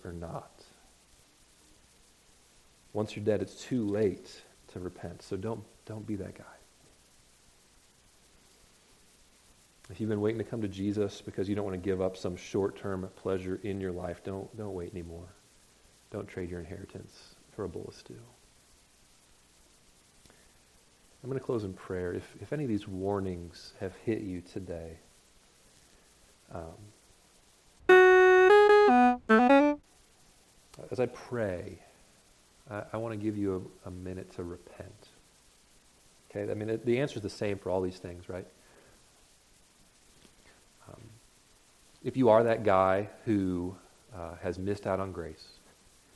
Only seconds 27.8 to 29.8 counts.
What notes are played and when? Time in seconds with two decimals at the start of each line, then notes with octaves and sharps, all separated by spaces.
27.89 F#4
28.49 G#4
28.69 G#4
28.89 B3
29.30 A3
29.39 B3
29.49 C#4
29.60 D4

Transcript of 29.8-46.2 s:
as I pray, I, I want to give you a, a, minute to repent. Okay? I mean, it, the answer is the same for all these things, right? Um, if you are that guy who uh, has missed out on grace,